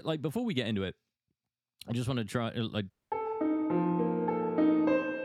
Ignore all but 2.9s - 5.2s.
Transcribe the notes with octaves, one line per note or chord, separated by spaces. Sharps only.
A4
D#4
F3
A#3
A4
D#4
C5